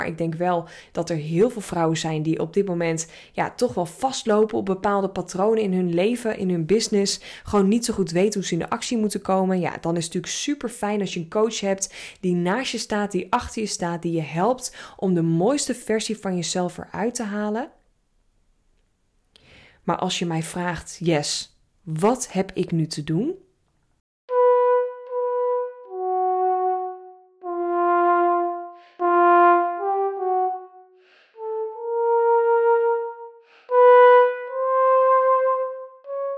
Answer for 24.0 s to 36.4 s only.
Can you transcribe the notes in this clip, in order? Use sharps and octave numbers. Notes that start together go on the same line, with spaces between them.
B4
B4
F#4
F4
F4
G4
F#4
A4
A#4
B4
C5
C#5